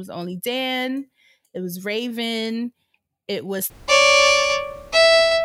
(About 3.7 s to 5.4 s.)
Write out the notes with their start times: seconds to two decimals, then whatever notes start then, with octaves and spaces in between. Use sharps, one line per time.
3.89 C#5 D5
4.93 E5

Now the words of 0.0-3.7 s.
was only Dan, it was Raven, it was